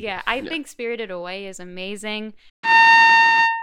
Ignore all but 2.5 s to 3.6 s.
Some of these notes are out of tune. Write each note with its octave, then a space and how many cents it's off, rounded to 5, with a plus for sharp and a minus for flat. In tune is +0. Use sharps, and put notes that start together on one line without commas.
A#5 -35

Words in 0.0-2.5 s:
yeah, I Yeah. think Spirited Away is amazing,